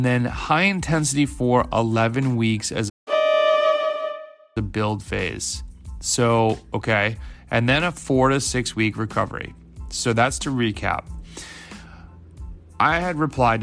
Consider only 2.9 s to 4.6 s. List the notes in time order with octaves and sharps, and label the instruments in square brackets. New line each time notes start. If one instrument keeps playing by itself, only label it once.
[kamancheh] D5 D#5